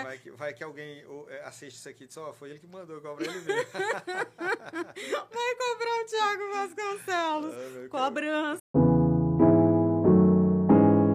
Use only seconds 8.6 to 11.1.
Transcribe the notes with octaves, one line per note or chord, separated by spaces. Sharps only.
E2 C#3 E3 B3
G#2 E3 B3 E4 G#4
F#2 D#3 F#3 A3
G#2 E3 G#3 C#4